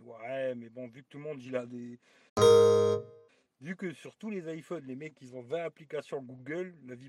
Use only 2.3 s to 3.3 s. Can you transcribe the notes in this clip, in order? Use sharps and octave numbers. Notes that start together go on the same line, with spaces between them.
G#2 A#4